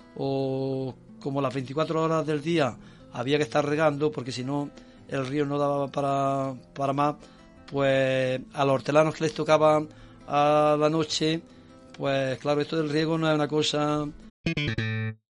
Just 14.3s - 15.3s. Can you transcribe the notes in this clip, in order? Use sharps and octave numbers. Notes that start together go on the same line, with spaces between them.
E3
D3
A2
A2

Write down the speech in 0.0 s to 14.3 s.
o como las 24 horas del día había que estar regando, porque si no el río no daba para, para más, pues a los hortelanos que les tocaba a la noche, pues claro, esto del riego no es una cosa